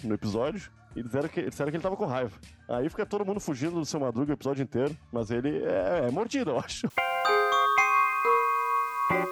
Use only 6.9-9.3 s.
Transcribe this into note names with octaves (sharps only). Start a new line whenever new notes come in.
C5 F5 G5
G#4 G#5 C6 D#6 G6
C#6 D#6
G5 C6 C#6 C7 D#7
A#4 B5 C#6
F3 D4 F#4 G4 C#5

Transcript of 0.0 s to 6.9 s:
No episódio. E disseram que, disseram que ele tava com raiva. Aí fica todo mundo fugindo do seu Madruga o episódio inteiro. Mas ele é, é mordido, eu acho.